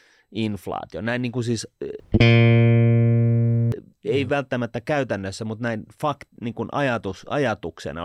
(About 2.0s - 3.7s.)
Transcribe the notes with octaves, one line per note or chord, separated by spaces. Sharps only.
A2
A#2